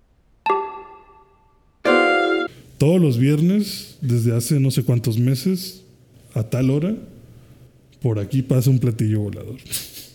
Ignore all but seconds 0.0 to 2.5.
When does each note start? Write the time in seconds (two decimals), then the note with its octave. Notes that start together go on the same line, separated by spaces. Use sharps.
0.46 G4 A5
1.85 B3 E4 F#4 G#4 C5 D5 F5